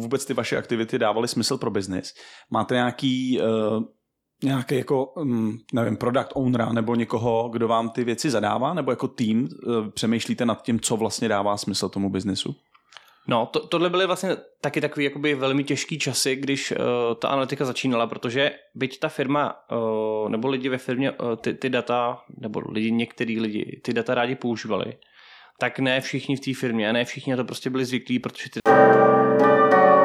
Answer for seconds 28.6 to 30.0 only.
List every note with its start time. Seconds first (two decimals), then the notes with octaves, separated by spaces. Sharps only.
28.66 A2 C3 D#3 G3
28.93 D6
29.39 C#3 D5
29.71 F#3 F#4